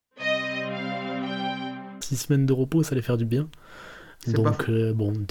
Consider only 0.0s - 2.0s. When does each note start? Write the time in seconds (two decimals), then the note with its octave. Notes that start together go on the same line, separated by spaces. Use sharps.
0.19 C3 G3 C4 D#5
0.71 F5
1.24 G5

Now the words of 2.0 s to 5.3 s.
6 semaines de repos, ça allait faire du bien. Donc, bon,